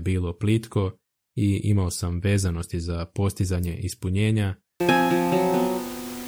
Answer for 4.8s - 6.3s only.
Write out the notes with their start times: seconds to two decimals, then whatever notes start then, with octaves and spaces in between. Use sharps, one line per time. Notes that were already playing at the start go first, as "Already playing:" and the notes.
Already playing: F3
4.89 C4 G#5
5.11 F3
5.32 F#3
5.54 B3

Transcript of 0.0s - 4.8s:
bilo plitko, i imao sam vezanosti za postizanje ispunjenja,